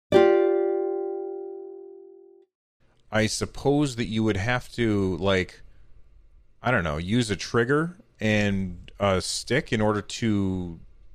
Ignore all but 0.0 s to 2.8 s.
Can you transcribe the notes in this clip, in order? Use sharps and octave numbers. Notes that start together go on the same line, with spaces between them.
F4 G4 D5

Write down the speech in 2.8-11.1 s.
I suppose that you would have to, like, I don't know, use a trigger and a stick in order to